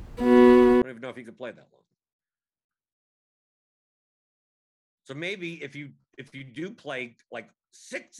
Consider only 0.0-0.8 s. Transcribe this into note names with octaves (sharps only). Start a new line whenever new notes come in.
B3 F#4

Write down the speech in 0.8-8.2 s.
don't even know if you could play that long. So maybe if you if you do play like six